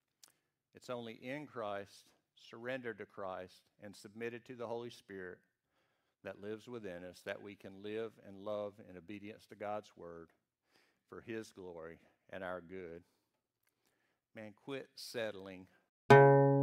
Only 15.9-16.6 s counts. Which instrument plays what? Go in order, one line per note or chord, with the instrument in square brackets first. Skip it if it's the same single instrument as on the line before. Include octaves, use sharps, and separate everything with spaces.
[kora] C#3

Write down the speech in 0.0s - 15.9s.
It's only in Christ, surrendered to Christ, and submitted to the Holy Spirit that lives within us that we can live and love in obedience to God's word for His glory and our good. Man, quit settling